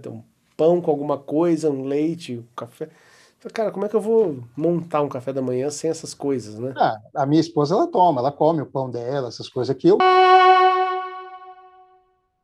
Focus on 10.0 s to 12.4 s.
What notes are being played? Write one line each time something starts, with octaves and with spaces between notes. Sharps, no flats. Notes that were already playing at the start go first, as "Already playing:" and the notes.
Already playing: F#4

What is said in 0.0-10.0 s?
Ter um pão com alguma coisa, um leite, um café. Cara, como é que eu vou montar um café da manhã sem essas coisas, né? Ah, a minha esposa, ela toma, ela come o pão dela, essas coisas que eu